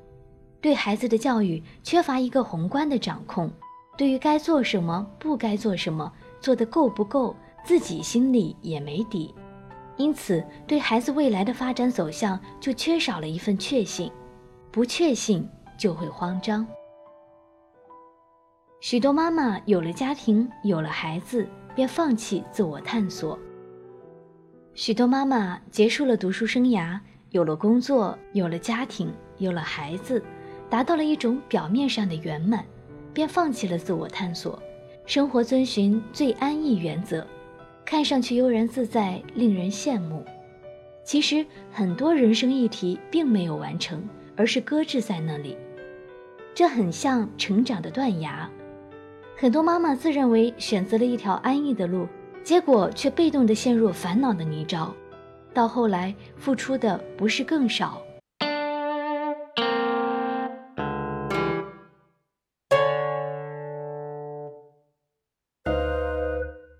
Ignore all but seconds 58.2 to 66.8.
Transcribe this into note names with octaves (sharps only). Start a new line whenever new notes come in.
D4
A#3 C4
C#2 D3
E3 G3
D3 C#5 G#5
D2 D#4 B4 C5 F5